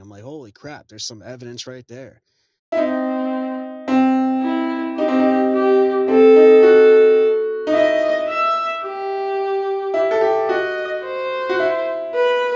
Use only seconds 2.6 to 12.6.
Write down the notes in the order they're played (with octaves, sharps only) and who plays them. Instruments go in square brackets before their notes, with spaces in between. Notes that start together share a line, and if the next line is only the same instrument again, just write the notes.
[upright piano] E4
[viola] C4 [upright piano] D#4
[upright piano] C4
[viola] E4
[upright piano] D#4 [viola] G4
[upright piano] C4
D#4
[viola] G4
[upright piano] C4 [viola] A4
[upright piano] D#4
F#4
D#4
[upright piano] E4 [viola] D#5
[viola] E5
G4
[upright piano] E4
A4
G4
[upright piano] F#4 [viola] D#5
[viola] C5
[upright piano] F#4
E4
[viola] B4